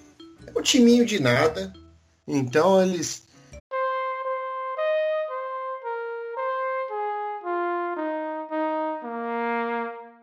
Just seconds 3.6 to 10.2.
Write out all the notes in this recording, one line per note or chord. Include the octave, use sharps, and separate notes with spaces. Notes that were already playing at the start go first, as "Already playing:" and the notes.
C5
C5
D#5
C5
A#4
C5
G#4
F4
D#4
D#4
A#3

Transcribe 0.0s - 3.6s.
É um timinho de nada. Então eles